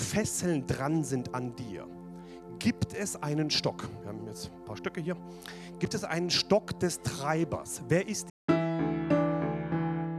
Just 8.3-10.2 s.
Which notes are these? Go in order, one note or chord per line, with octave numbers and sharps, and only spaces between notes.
E3 E4
D2
E3 D4
D2
E3